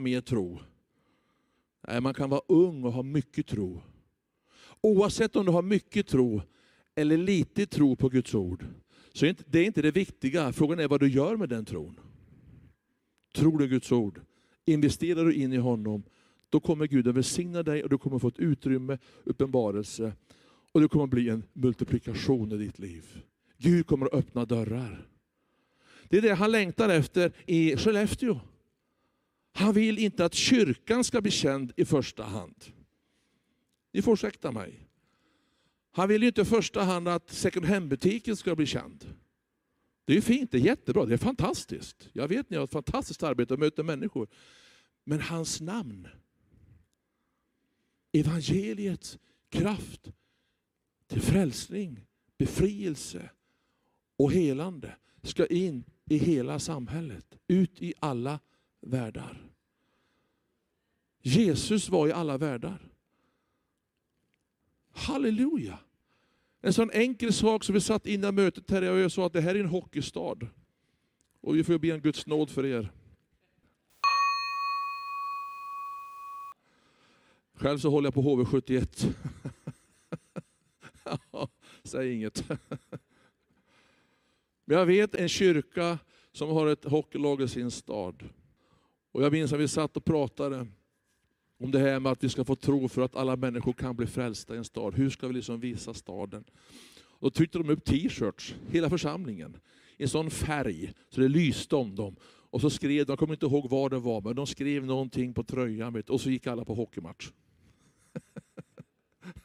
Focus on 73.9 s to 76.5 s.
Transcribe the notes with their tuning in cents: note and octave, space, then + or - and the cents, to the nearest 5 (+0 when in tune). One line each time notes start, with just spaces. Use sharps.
C#6 +20